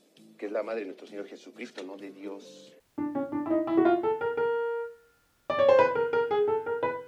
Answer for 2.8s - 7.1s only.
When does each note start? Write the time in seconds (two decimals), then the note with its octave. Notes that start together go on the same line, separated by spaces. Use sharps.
2.98 D4
3.15 C#4
3.32 D4
3.46 E4
3.50 D#4
3.67 E4
3.77 F#4
3.85 F4
4.03 A4
4.21 A#4
4.37 A#4
5.50 D5
5.59 C#5
5.69 C5
5.79 B4
5.95 A#4
6.13 A#4
6.31 G#4
6.48 A4
6.66 A#4
6.83 B4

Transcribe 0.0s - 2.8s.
que es la madre de nuestro Señor Jesucristo, no de Dios.